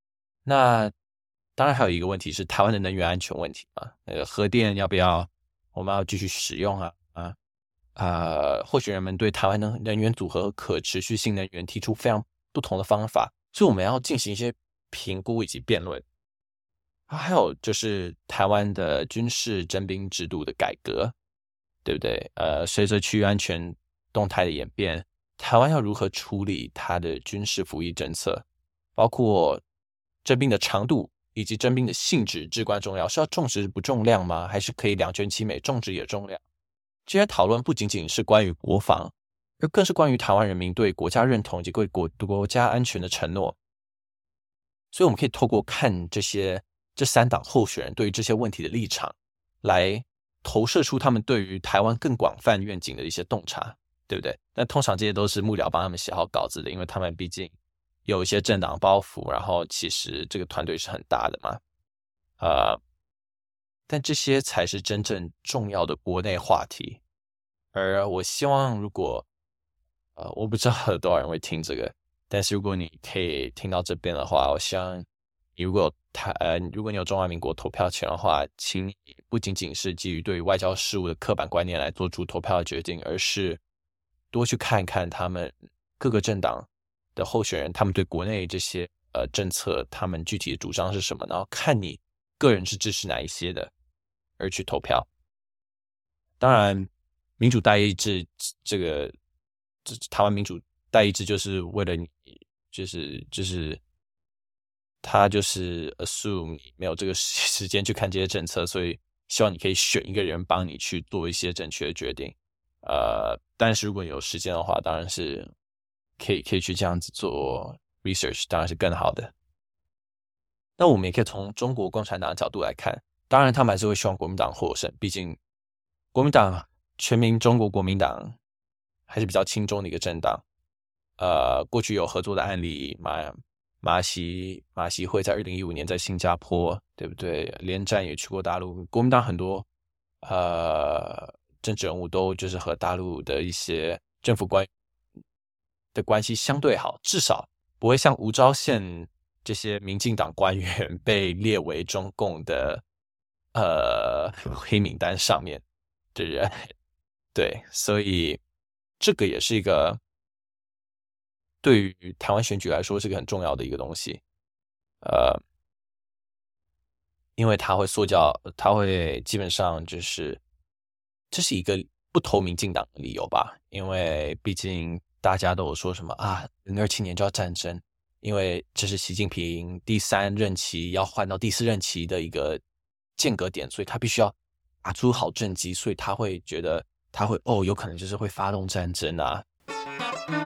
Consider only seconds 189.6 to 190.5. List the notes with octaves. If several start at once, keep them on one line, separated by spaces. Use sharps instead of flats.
C#4 A4
C#3
A#3 B3 C#4
C5 E5
D#3 D4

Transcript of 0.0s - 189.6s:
那当然还有一个问题是台湾的能源安全问题嘛？那个核电要不要我们要继续使用啊？啊啊！或许人们对台湾的能源组合、可持续性能源提出非常不同的方法，所以我们要进行一些评估以及辩论。啊，还有就是台湾的军事征兵制度的改革，对不对？呃，随着区域安全动态的演变，台湾要如何处理它的军事服役政策？包括征兵的长度以及征兵的性质至关重要，是要重质不重量吗？还是可以两全其美，重质也重量？这些讨论不仅仅是关于国防，而更是关于台湾人民对国家认同以及对国国家安全的承诺。所以，我们可以透过看这些。这三党候选人对于这些问题的立场，来投射出他们对于台湾更广泛愿景的一些洞察，对不对？但通常这些都是幕僚帮他们写好稿子的，因为他们毕竟有一些政党包袱，然后其实这个团队是很大的嘛。呃，但这些才是真正重要的国内话题。而我希望，如果呃，我不知道有多少人会听这个，但是如果你可以听到这边的话，我希望。你如果台呃，如果你有中华民国投票权的话，请不仅仅是基于对外交事务的刻板观念来做出投票的决定，而是多去看看他们各个政党的候选人，他们对国内这些呃政策，他们具体的主张是什么，然后看你个人是支持哪一些的，而去投票。当然，民主代议制这个，这台湾民主代议制就是为了你，就是就是。他就是 assume 你没有这个 时间去看这些政策，所以希望你可以选一个人帮你去做一些正确的决定。呃，但是如果有时间的话，当然是 可以可以去这样子做 research，当然是更好的。那我们也可以从中国共产党的角度来看，当然他们还是会希望国民党获胜，毕竟国民党全民中国国民党还是比较轻中的一个政党。呃，过去有合作的案例，蛮。马习马习会在二零一五年在新加坡，对不对？连战也去过大陆，国民党很多呃政治人物都就是和大陆的一些政府官的关系相对好，至少不会像吴钊宪这些民进党官员 被列为中共的呃黑名单上面的人。对，所以这个也是一个。对于台湾选举来说，是个很重要的一个东西，呃，因为它会塑造，它会基本上就是，这是一个不投民进党的理由吧？因为毕竟大家都有说什么啊，零二七年就要战争，因为这是习近平第三任期要换到第四任期的一个间隔点，所以他必须要打出好政绩，所以他会觉得他会哦，有可能就是会发动战争啊，